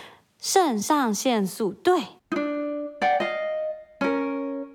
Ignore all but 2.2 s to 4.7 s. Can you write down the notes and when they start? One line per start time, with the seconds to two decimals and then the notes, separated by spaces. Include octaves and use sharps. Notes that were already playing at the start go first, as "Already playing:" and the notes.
2.32 D4 D#4
3.02 D5 F#5 G5
3.20 D#5 F5
4.01 C#4 A#4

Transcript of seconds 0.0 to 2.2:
肾上腺素，对，